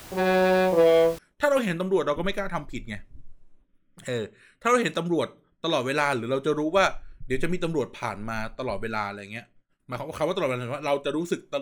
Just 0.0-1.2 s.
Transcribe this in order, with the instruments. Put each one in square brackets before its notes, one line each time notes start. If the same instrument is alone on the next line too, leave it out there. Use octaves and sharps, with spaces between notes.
[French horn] F#3
E3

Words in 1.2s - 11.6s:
ถ้าเราเห็นตำรวจเราก็ไม่กล้าทำผิดไงเออถ้าเราเห็นตำรวจตลอดเวลาหรือเราจะรู้ว่าเดี๋ยวจะมีตำรวจผ่านมาตลอดเวลาอะไรเงี้ยหมายความว่าคำว่าตลอดเวลาว่าเราจะรู้สึก